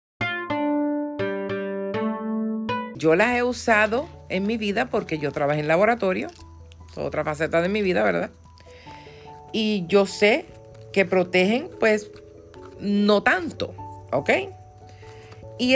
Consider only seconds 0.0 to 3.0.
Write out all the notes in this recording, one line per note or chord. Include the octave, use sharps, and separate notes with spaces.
F4
D4
G3
G3
A3
B4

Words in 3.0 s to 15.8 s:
yo las he usado en mi vida porque yo trabajé en laboratorio, otra faceta de mi vida, ¿verdad? Y yo sé que protegen, pues, no tanto, ¿ok? Y